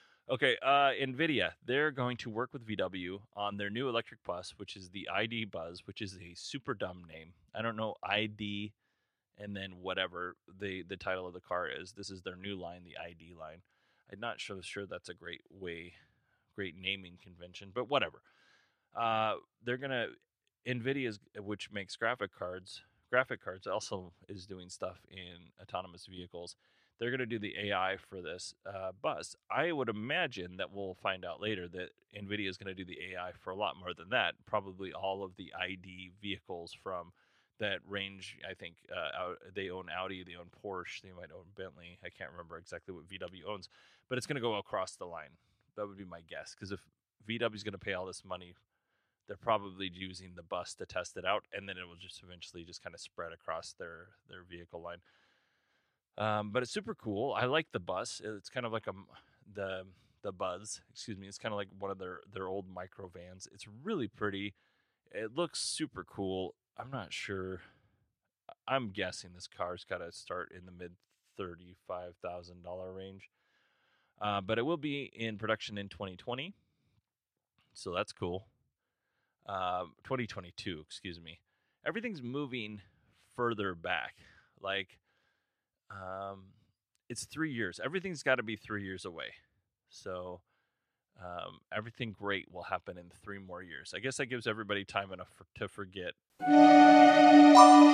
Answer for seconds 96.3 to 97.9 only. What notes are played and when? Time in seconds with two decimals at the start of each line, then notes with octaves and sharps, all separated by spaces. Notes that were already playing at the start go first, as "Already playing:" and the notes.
96.45 D4 D#5 F#5
97.55 F#5 B5 D6